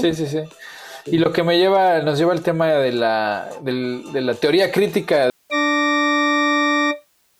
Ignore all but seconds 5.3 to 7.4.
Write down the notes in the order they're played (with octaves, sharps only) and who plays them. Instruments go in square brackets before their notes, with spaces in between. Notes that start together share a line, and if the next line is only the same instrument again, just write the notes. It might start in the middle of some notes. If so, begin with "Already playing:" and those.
[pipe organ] D4 D6 A#6